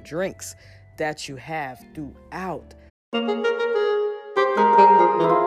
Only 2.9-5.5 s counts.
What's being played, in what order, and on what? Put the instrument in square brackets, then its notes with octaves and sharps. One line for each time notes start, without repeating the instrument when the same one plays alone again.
[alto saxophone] A#3 [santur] C#5
[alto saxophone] G#4
A#4
A#4
G#4
[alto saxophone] G4 [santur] C5
[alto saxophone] G#3 [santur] A#4
[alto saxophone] G3 [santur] G#4 A#4
[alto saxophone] F3 [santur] G#4
[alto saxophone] E3
[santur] E4
F4